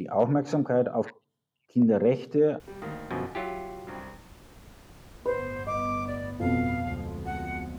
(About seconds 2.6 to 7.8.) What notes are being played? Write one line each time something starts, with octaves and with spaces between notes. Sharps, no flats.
G3
D2 D#3 A#3
F#2 B2 D3 F3
F#3 E4 F4 G4
C2 G2
G1 A2 B3 B4 C5
D#5 D6
D5
F2 B2 F5
D2 F3 G#3
F#5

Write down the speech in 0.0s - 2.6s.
die Aufmerksamkeit auf Kinderrechte,